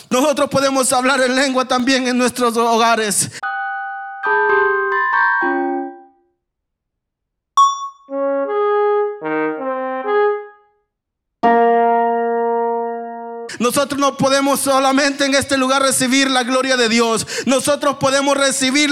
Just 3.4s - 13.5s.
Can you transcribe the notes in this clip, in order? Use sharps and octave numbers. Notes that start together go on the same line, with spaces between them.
G5 D#6 F#6
G#4 A5 B5 D6 D#6 G6
G4 C6 D#6 G6
B5 C6 A6
A#5 B5 C#6 G6
C#4 F4 G5
C#6
C#4
G#4
D#3
C4
G#4
A#3 A#4